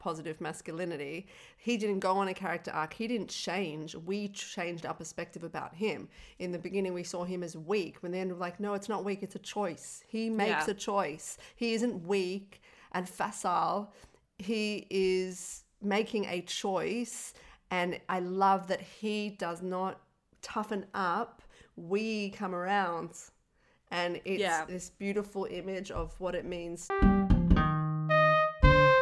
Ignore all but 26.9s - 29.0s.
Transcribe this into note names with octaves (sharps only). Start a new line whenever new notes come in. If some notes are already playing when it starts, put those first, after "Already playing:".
Already playing: G4
G3
F3
F3
D#3
D#5
D3 C5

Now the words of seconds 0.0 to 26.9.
positive masculinity. He didn't go on a character arc, he didn't change. We changed our perspective about him. In the beginning, we saw him as weak, but then we're like, no, it's not weak, it's a choice. He makes Yeah. a choice. He isn't weak and facile, he is making a choice. And I love that he does not toughen up, we come around and it's Yeah. this beautiful image of what it means